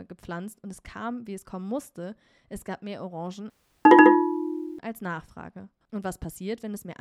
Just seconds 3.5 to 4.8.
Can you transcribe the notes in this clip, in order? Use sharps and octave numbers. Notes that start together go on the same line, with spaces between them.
D#4
F4
D#4
F4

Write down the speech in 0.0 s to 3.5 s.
gepflanzt und es kam, wie es kommen musste. Es gab mehr Orangen